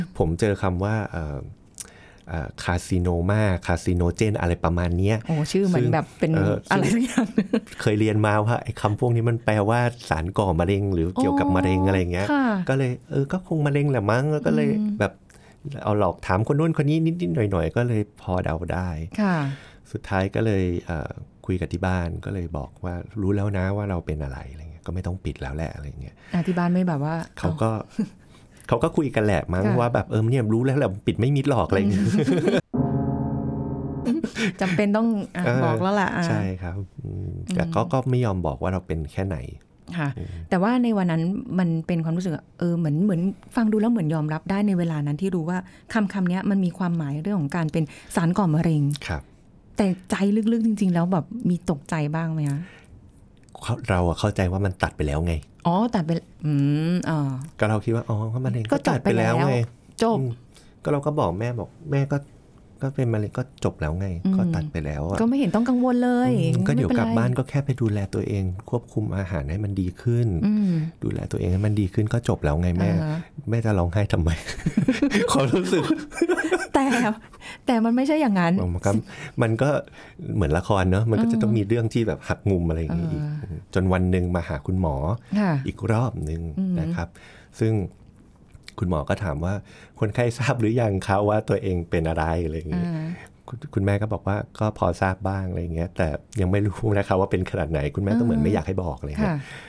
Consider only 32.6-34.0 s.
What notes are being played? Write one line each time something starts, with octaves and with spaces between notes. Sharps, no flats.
F1 D#2 C#3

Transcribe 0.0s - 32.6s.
ผมเจอคำว่าเอ่อคาสิโนมาคาสิโนเจนอะไรประมาณเนี้ยโอ้ชื่อเหมือนแบบเป็นเออซึ่งอะไรสักอย่างเคยเรียนมาว่าไอ้คำพวกนี้มันแปลว่าสารก่อมะเร็ง หรือเกี่ยวกับมะเร็งอะไรเงี้ยค่ะก็เลยเออก็คงมะเร็งแหละมั้งแล้วก็เลยแบบเอาหลอกถามคนนู้นคนนี้นิดๆหน่อยๆ ก็เลยพอเดาได้ค่ะสุดท้ายก็เลยเอ่อคุยกับที่บ้านก็เลยบอกว่ารู้แล้วนะว่าเราเป็นอะไรอะไรเงี้ยก็ไม่ต้องปิดแล้วแหละอะไรเงี้ยอะที่บ้านไม่แบบว่าเขาก็เขาก็คุยกันแหละมั้งค่ะว่าแบบเออเนี่ยรู้แล้วแหละปิดไม่มิดหรอกอะไรเงี้ย